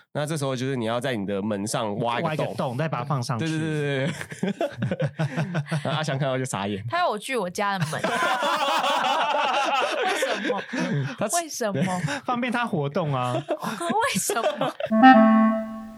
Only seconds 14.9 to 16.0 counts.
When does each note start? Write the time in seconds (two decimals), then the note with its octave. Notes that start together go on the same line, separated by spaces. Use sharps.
14.91 A3
15.03 C4
15.14 A3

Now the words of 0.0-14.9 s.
那这时候就是你要在你的门上挖一个洞。个洞，再把它放上去。对对对对对， 阿强看到就傻眼。他要我锯我家的门，么？为什么？方便它活动啊。为什么？